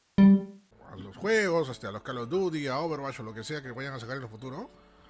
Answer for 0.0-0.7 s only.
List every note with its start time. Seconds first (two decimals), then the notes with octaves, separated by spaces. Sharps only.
0.18 G3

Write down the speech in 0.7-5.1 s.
a los juegos, hasta a los Call of Duty, a Overwatch o lo que sea que vayan a sacar en el futuro,